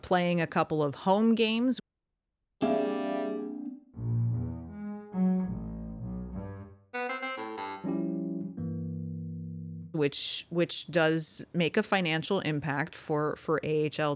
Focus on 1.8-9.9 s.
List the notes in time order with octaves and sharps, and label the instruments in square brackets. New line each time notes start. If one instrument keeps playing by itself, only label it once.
[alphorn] G3 [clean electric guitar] A#3 C4 D4 [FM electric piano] G#4 E5 F5
[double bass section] A#1
E2
G#3
F#3
A1
B1
G2
[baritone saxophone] B3
C4
C4
A2
G2
[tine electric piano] F3 G3 C#4 E4 G4
G2 E3 A#3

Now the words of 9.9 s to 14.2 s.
which which does make a financial impact for for AHL